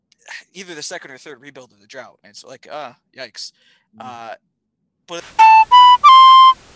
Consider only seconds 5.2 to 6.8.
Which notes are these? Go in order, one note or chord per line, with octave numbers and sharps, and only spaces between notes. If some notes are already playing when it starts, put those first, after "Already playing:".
A5
B5
D6
C6